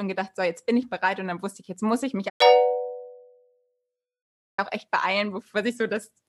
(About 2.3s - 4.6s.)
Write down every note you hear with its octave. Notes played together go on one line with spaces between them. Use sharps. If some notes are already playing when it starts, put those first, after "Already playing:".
B4 D5 F#5 A#5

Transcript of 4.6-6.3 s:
auch echt beeilen, bevor sich so dass